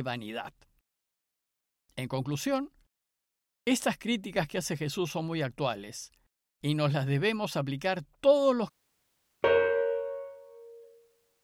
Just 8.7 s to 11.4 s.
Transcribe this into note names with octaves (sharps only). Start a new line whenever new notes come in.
A#4 C#5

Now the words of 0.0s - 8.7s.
vanidad. En conclusión, estas críticas que hace Jesús son muy actuales y nos las debemos aplicar todos los